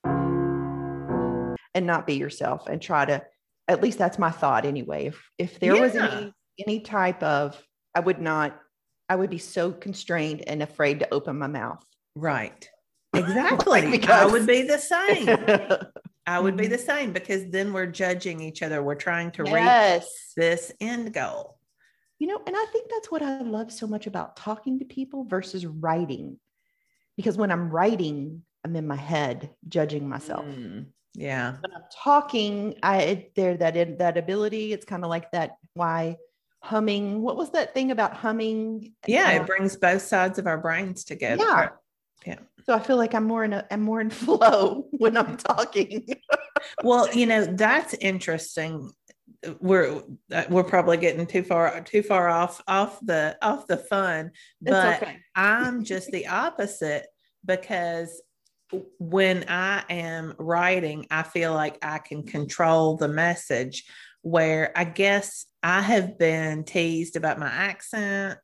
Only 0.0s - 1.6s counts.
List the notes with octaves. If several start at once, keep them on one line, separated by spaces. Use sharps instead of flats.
C#2 C#3 F3
C#2 B2 F#3 B3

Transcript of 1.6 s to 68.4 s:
and not be yourself and try to. At least that's my thought anyway. If if there was any any type of, I would not. I would be so constrained and afraid to open my mouth. Right. Exactly. I because- would be the same. I would be Mhm. the same because then we're judging each other. We're trying to reach this end goal. You know, and I think that's what I love so much about talking to people versus writing. Because when I'm writing, I'm in my head judging myself. Mm, yeah. when I'm talking, I there that that ability. It's kind of like that. Why humming? What was that thing about humming? Yeah. Uh, It brings both sides of our brains together. Yeah. Yeah. So I feel like I'm more in a I'm more in flow when I'm talking. Well, you know, that's interesting. We're we're probably getting too far too far off off the off the fun, but okay. I'm just the opposite because when I am writing, I feel like I can control the message. Where I guess I have been teased about my accent